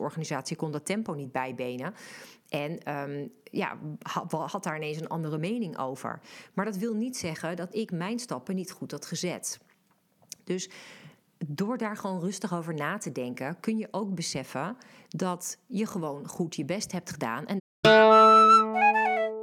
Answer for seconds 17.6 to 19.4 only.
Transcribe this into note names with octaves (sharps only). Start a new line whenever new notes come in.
A3 F#6
E6
F#5
G#5
A5
F#5
E5